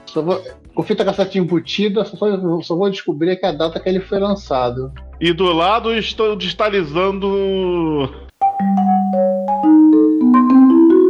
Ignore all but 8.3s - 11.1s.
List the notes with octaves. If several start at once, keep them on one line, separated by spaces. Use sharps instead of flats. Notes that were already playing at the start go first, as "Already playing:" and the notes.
G5
G3
F#5
C#5
G#5
D#4
A4
B3
C6
C4
E4
F#4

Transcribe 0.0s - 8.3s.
80K. Só vou, com fita cassete embutida, só, só- vou descobrir que a data que ele foi lançado. E do lado estou digitalizando